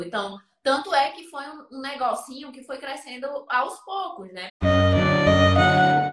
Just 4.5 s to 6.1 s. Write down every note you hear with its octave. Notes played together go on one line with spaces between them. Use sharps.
F#2 D#5
D3 F#3 D5
F#2 D#5
D3 F#3 F#5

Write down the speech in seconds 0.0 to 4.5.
Então, tanto é que foi um negocinho que foi crescendo aos poucos, né?